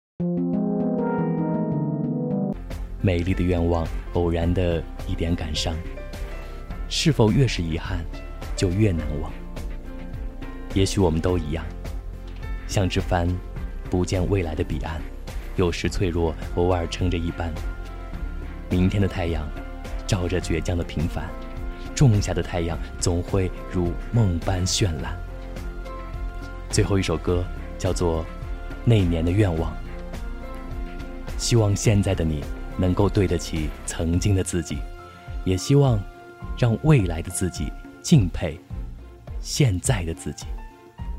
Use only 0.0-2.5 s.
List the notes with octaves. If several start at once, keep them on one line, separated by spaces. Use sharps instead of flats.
F3
C4
G#3
B3
A#4
E3
D#4
A3
D3
B3
G3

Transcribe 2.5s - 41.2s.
美丽的愿望，偶然的一点感伤，是否越是遗憾，就越难忘？也许我们都一样，像只帆，不见未来的彼岸，有时脆弱，偶尔撑着一般。明天的太阳，照着倔强的平凡。种下的太阳总会如梦般绚烂。最后一首歌叫做《那年的愿望》，希望现在的你能够对得起曾经的自己，也希望让未来的自己敬佩现在的自己。